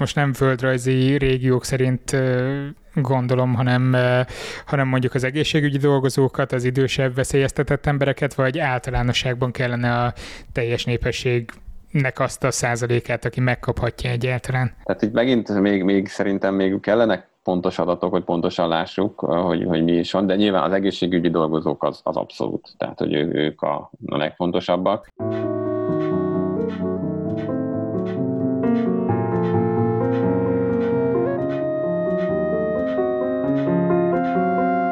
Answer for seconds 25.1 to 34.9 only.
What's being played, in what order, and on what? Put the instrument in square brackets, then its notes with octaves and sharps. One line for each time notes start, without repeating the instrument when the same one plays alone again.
[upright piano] A2 [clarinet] F#4
[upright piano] D#4
D#4
D#3
F#2
F#2
[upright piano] A3 [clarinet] A#4
[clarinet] A4
[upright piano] F#2 [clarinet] F#4
[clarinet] A4
[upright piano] D#3
A2
C4
A2
F#3
C3
C3
A#3
F#3
A#2
[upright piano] F3 [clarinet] A4
[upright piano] A#2
A#2
[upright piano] C4 [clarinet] A#4
[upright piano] F#2
C4
A#3
C3
F4
[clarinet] C#5
[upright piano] C#3 [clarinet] D#5
[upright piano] D#4
F3
F#3
D#2
A3
C4
F#4
C4
C#3
F3
F4
[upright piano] C4 [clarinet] F5
[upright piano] F#3
C4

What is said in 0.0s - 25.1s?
most nem földrajzi régiók szerint gondolom, hanem, hanem mondjuk az egészségügyi dolgozókat, az idősebb veszélyeztetett embereket, vagy általánosságban kellene a teljes népesség nek azt a százalékát, aki megkaphatja egyáltalán. Tehát itt megint még, még szerintem még kellenek pontos adatok, hogy pontosan lássuk, hogy, hogy mi is van, de nyilván az egészségügyi dolgozók az, az abszolút, tehát hogy ők a, a legfontosabbak.